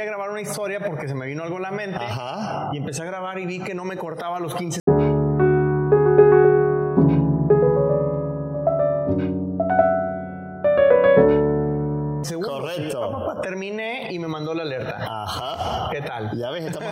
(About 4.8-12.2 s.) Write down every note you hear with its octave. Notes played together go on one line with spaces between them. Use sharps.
D2 D3 G#4
F#4
G#4
F#4
G#4
F#4
G#4
D2 C#3 E3
G#4
B4
C#5
D5
D5
E5
D5
F#2 D3
E5
F#5
E5
D5
C#5
B4
C#5
D2 D3 A4